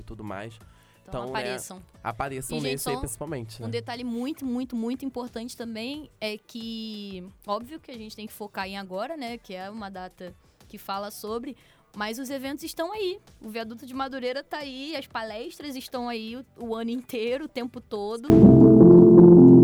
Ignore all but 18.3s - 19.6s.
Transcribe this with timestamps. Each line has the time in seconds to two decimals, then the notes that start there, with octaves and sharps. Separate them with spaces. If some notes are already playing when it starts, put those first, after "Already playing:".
Already playing: C2 F3 A3
18.42 C2
18.61 A3
18.80 F3
18.98 A3
19.17 F3
19.37 C3